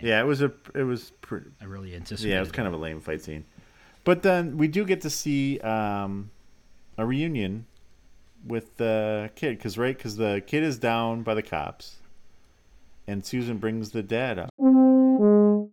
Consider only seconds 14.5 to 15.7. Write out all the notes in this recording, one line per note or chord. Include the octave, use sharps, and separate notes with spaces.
C4
G#3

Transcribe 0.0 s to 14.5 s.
Yeah, it was a it was pretty, I really anticipated. yeah, it was kind of a lame fight scene. But then we do get to see um, a reunion with the kid cuz right cuz the kid is down by the cops and Susan brings the dad up.